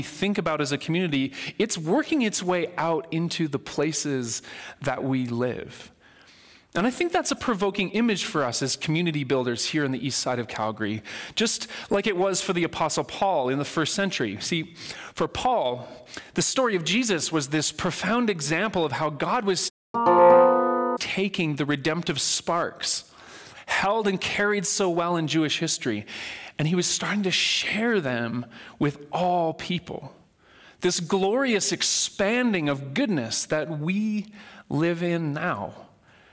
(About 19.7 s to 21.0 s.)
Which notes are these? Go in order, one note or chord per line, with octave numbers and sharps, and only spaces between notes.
A#3
F3
A4
B3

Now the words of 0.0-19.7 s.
think about as a community it's working its way out into the places that we live and I think that's a provoking image for us as community builders here in the east side of Calgary, just like it was for the Apostle Paul in the first century. See, for Paul, the story of Jesus was this profound example of how God was